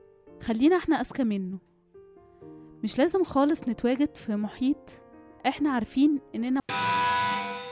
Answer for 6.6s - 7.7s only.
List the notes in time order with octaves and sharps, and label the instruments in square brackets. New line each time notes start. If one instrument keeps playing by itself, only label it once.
[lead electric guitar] B4 G5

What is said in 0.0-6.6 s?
خلينا إحنا أذكى منه. مش لازم خالص نتواجد في محيط إحنا عارفين اننا